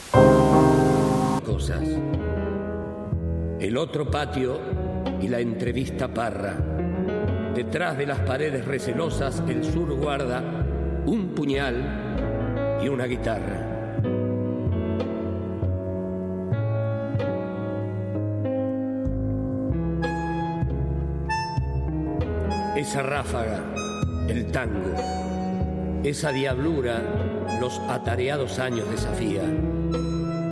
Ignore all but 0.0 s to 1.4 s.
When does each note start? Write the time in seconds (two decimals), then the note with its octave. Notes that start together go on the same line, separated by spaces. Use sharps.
0.14 C#2 C3 D#3 C5
0.53 C3 D#3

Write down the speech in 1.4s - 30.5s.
cosas. El otro patio y la entrevista parra. Detrás de las paredes recelosas el sur guarda un puñal y una guitarra. Esa ráfaga, el tango, esa diablura los atareados años desafía.